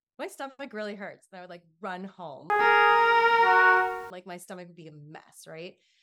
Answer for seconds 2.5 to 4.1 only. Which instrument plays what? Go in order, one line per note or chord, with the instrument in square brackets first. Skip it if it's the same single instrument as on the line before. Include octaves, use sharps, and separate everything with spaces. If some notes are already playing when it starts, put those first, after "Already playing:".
Already playing: [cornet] G#4
[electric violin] A#4
[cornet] F#4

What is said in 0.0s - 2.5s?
My stomach really hurts. And I would like run home.